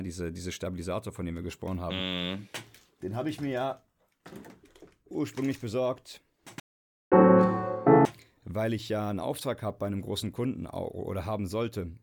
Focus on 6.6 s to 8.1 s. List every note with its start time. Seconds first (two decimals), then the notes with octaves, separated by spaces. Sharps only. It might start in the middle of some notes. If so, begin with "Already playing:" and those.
7.12 A2 F#3 C4 F#4
7.86 C#3 E3 A3